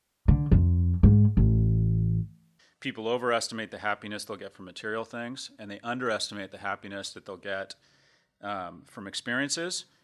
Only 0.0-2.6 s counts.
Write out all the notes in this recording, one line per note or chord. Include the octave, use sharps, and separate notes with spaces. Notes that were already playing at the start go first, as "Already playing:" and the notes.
D3
F2
G#2
A1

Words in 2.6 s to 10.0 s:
people overestimate the happiness they'll get from material things, and they underestimate the happiness that they'll get um, from experiences